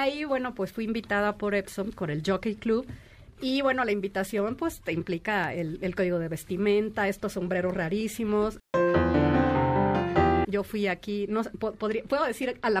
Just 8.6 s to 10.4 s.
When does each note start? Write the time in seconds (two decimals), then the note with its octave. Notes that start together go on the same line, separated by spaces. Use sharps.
8.74 F3 C5
8.94 E2
9.14 D3
9.34 C4
9.55 C3
9.75 G3
9.95 F3 F4
10.16 E2 G4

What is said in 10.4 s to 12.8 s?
Yo fui aquí, no podría, puedo decir a la